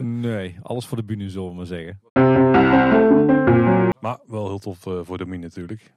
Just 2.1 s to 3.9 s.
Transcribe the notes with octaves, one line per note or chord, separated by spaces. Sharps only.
C3
C3
C2
C4
A3
D3
C4
A#2
F#3